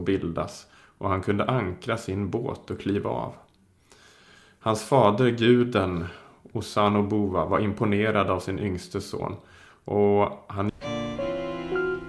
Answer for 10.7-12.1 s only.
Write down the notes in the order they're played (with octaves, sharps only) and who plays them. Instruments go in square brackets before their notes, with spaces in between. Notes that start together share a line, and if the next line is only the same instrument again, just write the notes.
[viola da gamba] A#2 D3 D5
[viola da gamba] E3 C4 F4 [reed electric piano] C#5
[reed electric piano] F#4 F6